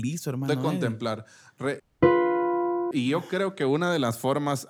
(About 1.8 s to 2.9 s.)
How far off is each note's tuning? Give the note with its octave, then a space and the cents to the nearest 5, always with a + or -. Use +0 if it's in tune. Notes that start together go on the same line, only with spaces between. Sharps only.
F4 +0 B4 +0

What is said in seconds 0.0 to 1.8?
hizo, hermano. de Eddie. contemplar. Re-